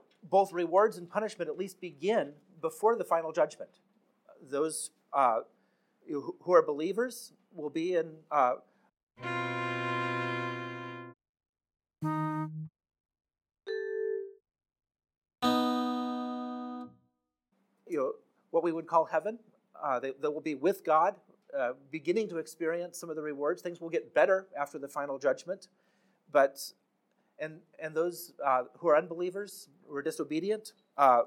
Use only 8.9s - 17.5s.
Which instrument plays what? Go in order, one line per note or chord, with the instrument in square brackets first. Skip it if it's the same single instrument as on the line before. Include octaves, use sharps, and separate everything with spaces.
[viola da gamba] B2 C4 F4
[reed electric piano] D#3 [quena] D#4
[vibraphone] G4 A4
[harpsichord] B3 D#4